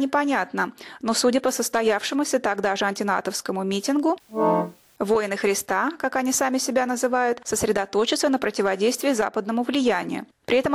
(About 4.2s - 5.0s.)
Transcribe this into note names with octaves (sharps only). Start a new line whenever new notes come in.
F3 A3 D4 D#4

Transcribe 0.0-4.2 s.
непонятно. Но судя по состоявшемуся тогда же антинатовскому митингу,